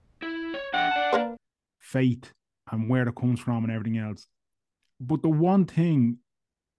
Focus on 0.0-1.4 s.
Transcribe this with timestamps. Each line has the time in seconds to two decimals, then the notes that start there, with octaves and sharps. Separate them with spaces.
0.22 E4
0.54 C#5
0.74 D4 E5 F#5 G5
0.91 D5 A5
1.13 A#3 A#4 B4